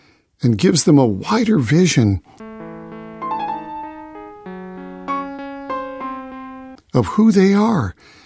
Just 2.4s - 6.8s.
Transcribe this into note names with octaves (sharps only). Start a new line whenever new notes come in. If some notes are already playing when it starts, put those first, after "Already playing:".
Already playing: A3
E3
A3
E3 C6
A5
G#5
D#4 A5
D#4
G#4
F#3
C#4
C#4 C#6
C#4
C5 C6
C4 C6
C4